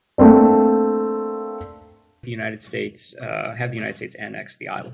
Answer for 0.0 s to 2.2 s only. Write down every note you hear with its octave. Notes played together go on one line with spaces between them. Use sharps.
A3 A#3 C4 D4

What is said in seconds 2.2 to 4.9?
the United States uh, have the United States annex the Isle of